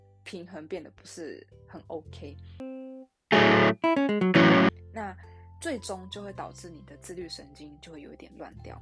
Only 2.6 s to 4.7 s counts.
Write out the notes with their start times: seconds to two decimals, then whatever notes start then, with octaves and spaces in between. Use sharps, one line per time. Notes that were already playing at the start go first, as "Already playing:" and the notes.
Already playing: C4
3.32 A2 F#3 A3 G#4
3.84 E4
3.96 C#4
4.09 G#3
4.21 F#3
4.35 A2 E3 F#3 C#4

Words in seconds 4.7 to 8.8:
那最终就会导致你的自律神经就会有一点乱掉。